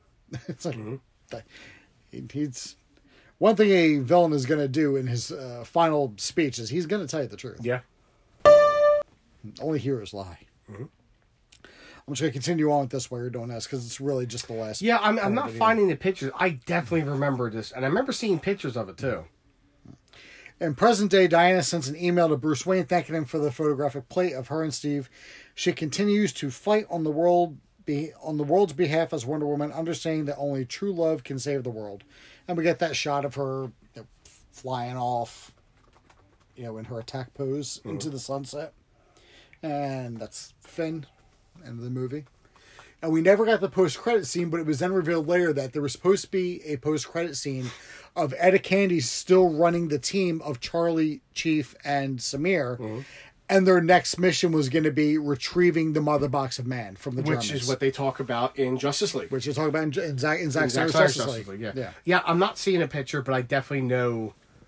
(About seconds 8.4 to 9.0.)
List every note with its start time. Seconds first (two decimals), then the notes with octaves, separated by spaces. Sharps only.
8.45 D5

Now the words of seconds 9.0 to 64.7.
Only heroes lie. I'm just going to continue on with this while you're doing this because it's really just the last. yeah. I'm I'm not finding the pictures. I definitely remember this, and I remember seeing pictures of it too. In present day, Diana sends an email to Bruce Wayne thanking him for the photographic plate of her and Steve. She continues to fight on the world be on the world's behalf as Wonder Woman, understanding that only true love can save the world. And we get that shot of her you know, flying off, you know, in her attack pose into mm-hmm. the sunset. And that's Finn, end of the movie. And we never got the post credit scene, but it was then revealed later that there was supposed to be a post credit scene of Etta Candy still running the team of Charlie, Chief, and Samir. And their next mission was going to be retrieving the Mother Box of Man from the Which Germans. is what they talk about in Justice League. which you talk about in, in Zack, in Zack In Zack Snyder's Snyder's Justice League. yeah. yeah. yeah. I'm not seeing a picture, but I definitely know